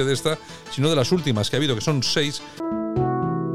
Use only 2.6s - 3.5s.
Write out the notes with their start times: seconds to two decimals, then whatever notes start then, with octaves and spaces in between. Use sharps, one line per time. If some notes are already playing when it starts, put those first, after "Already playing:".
Already playing: E4
2.72 A3
2.96 C3 F#4
3.22 E3